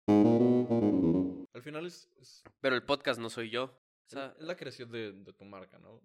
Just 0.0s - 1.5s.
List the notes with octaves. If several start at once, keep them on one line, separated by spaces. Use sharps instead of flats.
G#2
A#2
B2
A#2
G#2
F#2
E2
F#2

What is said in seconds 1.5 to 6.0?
Al final es, es, Pero el podcast no soy yo. O sea, es la creación de, de tu marca, ¿no?